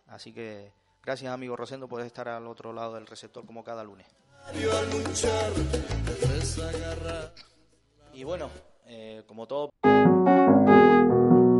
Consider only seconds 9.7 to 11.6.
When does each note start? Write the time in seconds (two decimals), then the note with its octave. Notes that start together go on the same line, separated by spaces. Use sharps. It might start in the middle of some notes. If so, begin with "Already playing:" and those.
9.84 G#1 G#4
10.05 F#3
10.26 C#4 F#4
10.47 G#1
10.67 E1 G#4
10.89 E1
11.10 B2
11.30 F#3